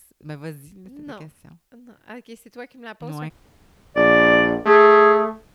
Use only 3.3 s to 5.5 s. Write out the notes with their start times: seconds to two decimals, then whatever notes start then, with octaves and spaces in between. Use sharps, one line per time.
3.96 A#1 D5
4.66 A3 G#4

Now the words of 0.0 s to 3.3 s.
Ben, vas-y, ta question. Non. Ah, OK, c'est toi qui me la poses, Ouais.